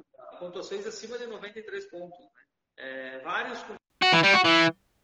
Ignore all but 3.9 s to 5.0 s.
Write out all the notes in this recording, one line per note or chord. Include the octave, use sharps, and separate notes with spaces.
F#4
E3
G3
F#4
E3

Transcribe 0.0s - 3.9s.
pontuações acima de 93 pontos. Né? É, vários com